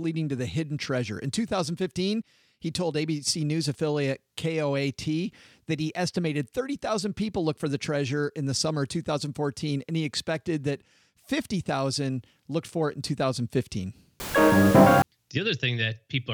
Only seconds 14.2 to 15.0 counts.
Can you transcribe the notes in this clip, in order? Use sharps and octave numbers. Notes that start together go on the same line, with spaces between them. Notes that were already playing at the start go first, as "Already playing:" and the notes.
G#3 D#4 A#4 C#5 G#6
G2
G2 C#3 F#3 G3 C4 E4
C#5 F5 G5